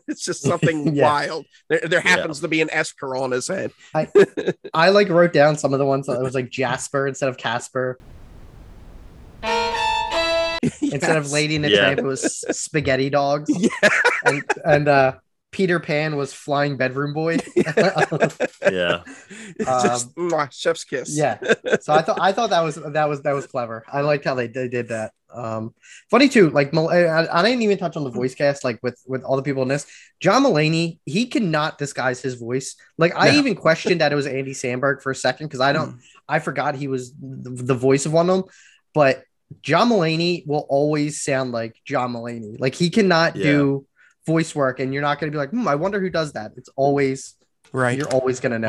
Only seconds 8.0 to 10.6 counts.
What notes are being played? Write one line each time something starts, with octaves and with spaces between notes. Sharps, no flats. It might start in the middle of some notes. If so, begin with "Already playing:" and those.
A3 A#4
A5 A#5
E4 E5